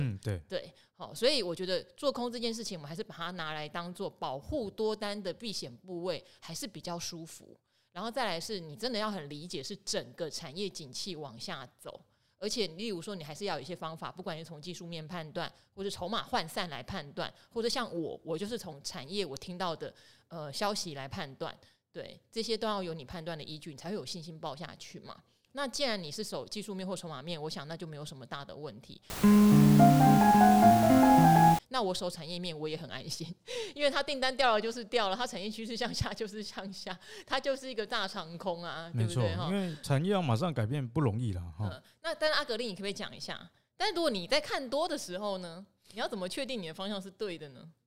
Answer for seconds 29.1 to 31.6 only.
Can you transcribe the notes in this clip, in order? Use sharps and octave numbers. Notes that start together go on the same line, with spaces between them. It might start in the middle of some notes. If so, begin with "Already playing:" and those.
G#3
D3
C4 F5
G5
G#3
G#5
G#3
F#5
A2 F5
E5
C4
G#5
E3
G5
G#5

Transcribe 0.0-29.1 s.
嗯，对对，好，所以我觉得做空这件事情，我们还是把它拿来当做保护多单的避险部位，还是比较舒服。然后再来是你真的要很理解，是整个产业景气往下走。而且，例如说，你还是要有一些方法，不管是从技术面判断，或者筹码涣散来判断，或者像我，我就是从产业我听到的呃消息来判断，对，这些都要有你判断的依据，你才会有信心报下去嘛。那既然你是守技术面或筹码面，我想那就没有什么大的问题。